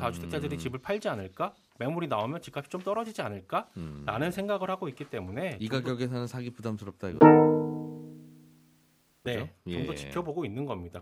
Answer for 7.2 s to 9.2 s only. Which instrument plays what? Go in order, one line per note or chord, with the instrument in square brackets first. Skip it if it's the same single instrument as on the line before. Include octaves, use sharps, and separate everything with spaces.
[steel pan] D#3 B3 D#4 A4 A#4